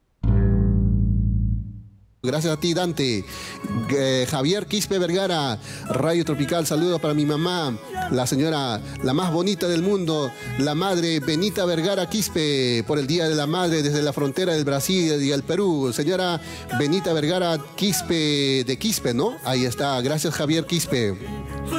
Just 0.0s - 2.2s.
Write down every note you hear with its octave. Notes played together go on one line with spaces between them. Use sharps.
A1 G2